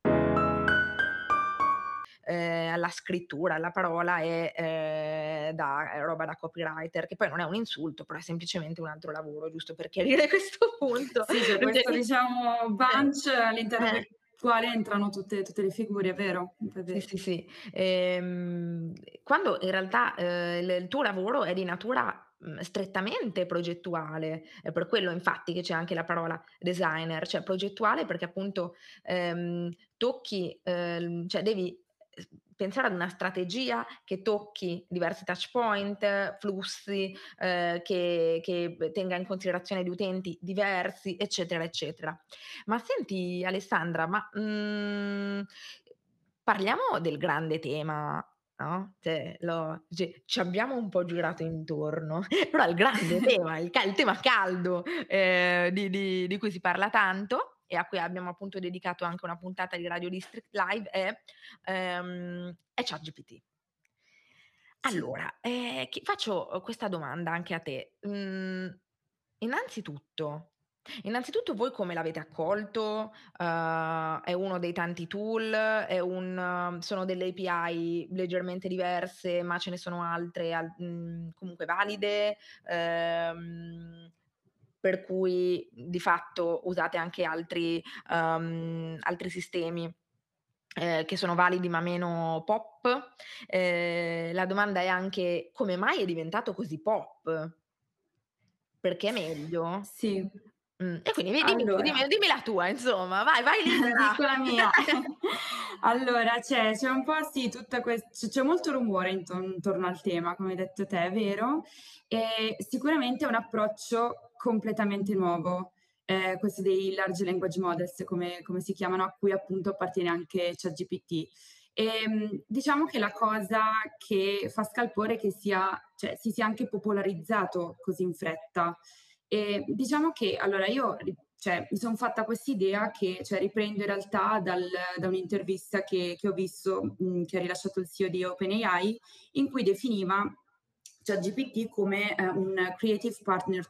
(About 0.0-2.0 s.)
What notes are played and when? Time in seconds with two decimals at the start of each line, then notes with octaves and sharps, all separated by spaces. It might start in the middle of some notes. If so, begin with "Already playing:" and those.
0.05 E2 C#3 E3 G#3
0.37 E6
0.68 F#6
0.99 G6
1.30 D6
1.60 C#6